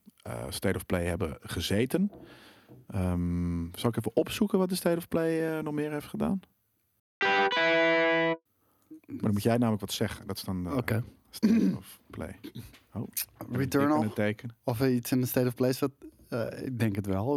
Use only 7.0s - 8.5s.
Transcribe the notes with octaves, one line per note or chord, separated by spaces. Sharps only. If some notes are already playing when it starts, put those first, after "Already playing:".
G4 B4
E4 B4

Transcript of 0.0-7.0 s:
eh, State of Play hebben gezeten. Ehm, zal ik even opzoeken wat de State of Play nog meer heeft gedaan?